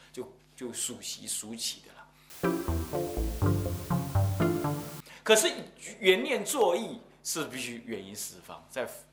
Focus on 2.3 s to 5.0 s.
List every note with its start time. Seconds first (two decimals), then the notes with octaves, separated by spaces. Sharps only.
2.43 F3 C#4 E4 G4
2.68 E2
2.93 D3 F3
3.17 A1
3.42 G2 D3 F3
3.66 F2
3.90 C#3 F3
4.15 G2
4.40 E3 A3 D4 F4
4.64 D3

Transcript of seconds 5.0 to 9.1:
可是原念作意。是必须远于十方，在